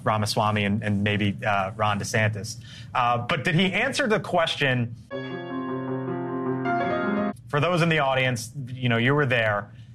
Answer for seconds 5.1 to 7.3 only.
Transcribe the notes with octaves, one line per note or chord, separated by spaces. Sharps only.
C3 C#5
F3
C4
C3
C3
F3
C4
C3
A#2 F5
F3 C#5
D#5
G#3
D#5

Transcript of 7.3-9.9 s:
for those in the audience? You know, you were there.